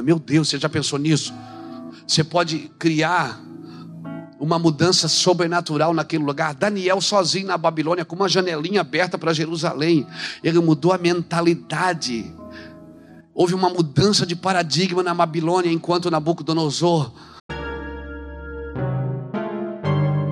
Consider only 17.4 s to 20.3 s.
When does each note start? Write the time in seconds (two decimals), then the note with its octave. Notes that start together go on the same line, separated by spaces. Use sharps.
17.49 C#2 E3 D4 A#4 F6 G#6
18.75 C3 D#3 F#3
19.34 G#3 A3 E4 F4
19.83 G2 D3 D#3 G3 C#5 C6